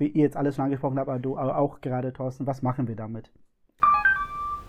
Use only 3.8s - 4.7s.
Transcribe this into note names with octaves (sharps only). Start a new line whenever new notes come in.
D6
G#5
G6
D6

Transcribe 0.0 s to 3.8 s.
wir ihr jetzt alles schon angesprochen habt, aber du auch gerade, Thorsten, was machen wir damit?